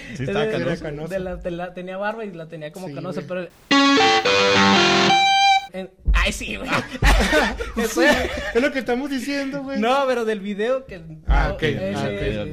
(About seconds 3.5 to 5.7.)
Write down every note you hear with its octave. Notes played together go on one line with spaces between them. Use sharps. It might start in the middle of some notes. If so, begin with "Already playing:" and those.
C#4
A4 G5
G3 B4
G2
G3 F4
G5